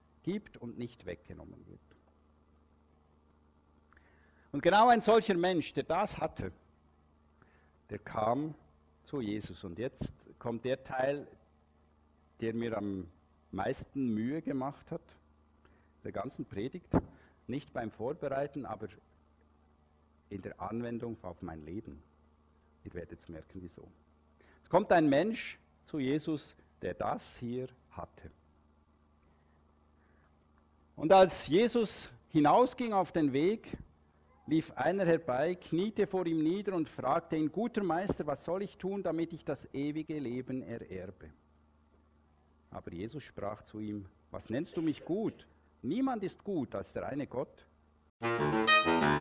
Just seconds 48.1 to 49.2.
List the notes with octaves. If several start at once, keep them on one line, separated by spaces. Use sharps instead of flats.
A#2
D2
A2
D#5
E2
D2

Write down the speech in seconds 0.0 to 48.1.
gibt und nicht weggenommen wird. Und genau ein solcher Mensch, der das hatte, der kam zu Jesus. Und jetzt kommt der Teil, der mir am meisten Mühe gemacht hat, der ganzen Predigt. Nicht beim Vorbereiten, aber in der Anwendung auf mein Leben. Ihr werdet es merken, wieso. Es kommt ein Mensch zu Jesus, der das hier hatte. Und als Jesus hinausging auf den Weg, lief einer herbei, kniete vor ihm nieder und fragte ihn, guter Meister, was soll ich tun, damit ich das ewige Leben ererbe? Aber Jesus sprach zu ihm, was nennst du mich gut? Niemand ist gut als der eine Gott.